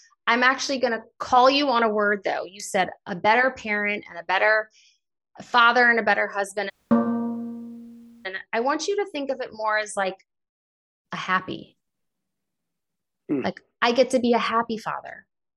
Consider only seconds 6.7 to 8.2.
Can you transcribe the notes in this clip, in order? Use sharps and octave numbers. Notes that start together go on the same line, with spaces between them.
A#3